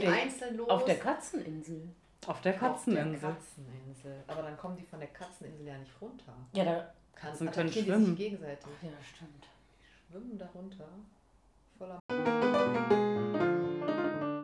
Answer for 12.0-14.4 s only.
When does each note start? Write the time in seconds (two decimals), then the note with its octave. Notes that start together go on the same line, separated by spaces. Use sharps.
12.09 B3 B4
12.18 D#3
12.25 A#3 A#4
12.42 G#3 B3 B4
12.54 D5
12.58 B3 B4
12.66 B2
12.74 A#3 A#4
12.90 G#3 G#4
13.16 A#2
13.34 D#4
13.39 D3 F3 F4
13.64 D3
13.81 D4
13.88 G#3 D#4
13.98 F4
14.04 D#4
14.13 D3
14.21 D4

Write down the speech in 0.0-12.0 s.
die einzeln los? Auf der Katzeninsel. Auf der Katzeninsel. Auf der Katzeninsel. Aber dann kommen die von der Katzeninsel ja nicht runter. Ja, da. Katzen können attackieren die schwimmen. sich gegenseitig. Ja, stimmt. Schwimmen da runter. Voller